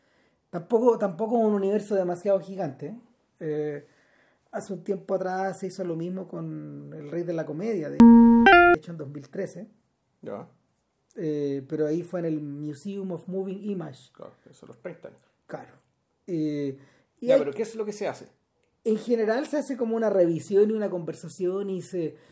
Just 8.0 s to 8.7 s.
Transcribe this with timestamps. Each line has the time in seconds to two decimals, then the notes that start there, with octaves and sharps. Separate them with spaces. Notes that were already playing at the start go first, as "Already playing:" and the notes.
Already playing: A#3
8.46 G4
8.52 F4